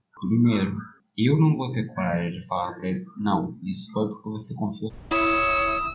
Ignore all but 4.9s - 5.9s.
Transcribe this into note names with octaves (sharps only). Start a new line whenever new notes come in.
E4 C#5 D#6 E6